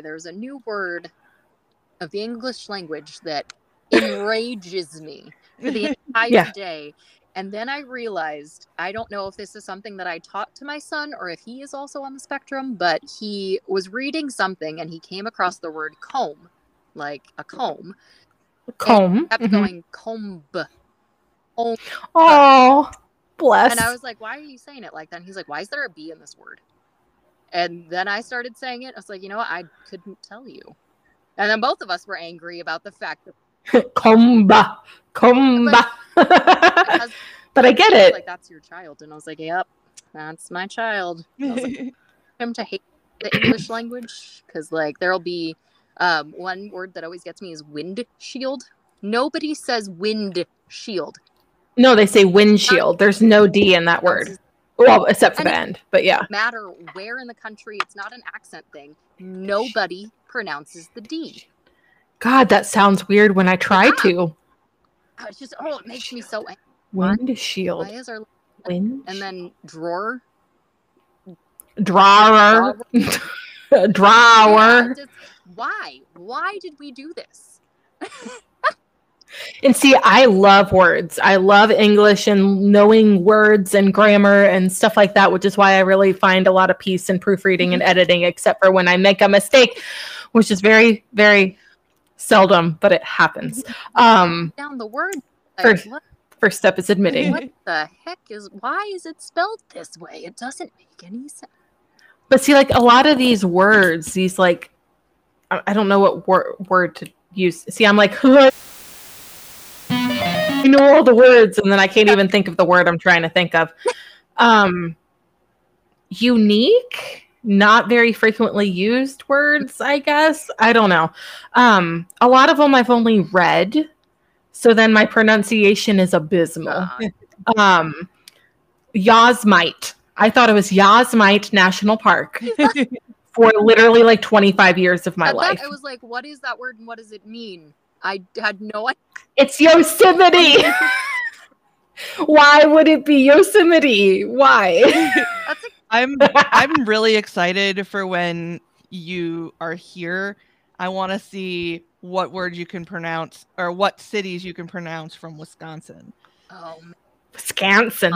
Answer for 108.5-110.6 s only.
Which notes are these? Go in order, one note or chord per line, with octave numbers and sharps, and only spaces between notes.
B3
G2 D5
F3 F5
D#5
C#4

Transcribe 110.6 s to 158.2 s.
know all the words, and then I can't even think of the word I'm trying to think of. Um, unique, not very frequently used words, I guess. I don't know. Um, a lot of them I've only read, so then my pronunciation is abysmal. Um, Yosemite. I thought it was Yosemite National Park for literally like 25 years of my life. I was like, what is that word and what does it mean? I had no idea. It's Yosemite. Why would it be Yosemite? Why? That's I'm I'm really excited for when you are here. I want to see what word you can pronounce or what cities you can pronounce from Wisconsin. oh, man. Wisconsin.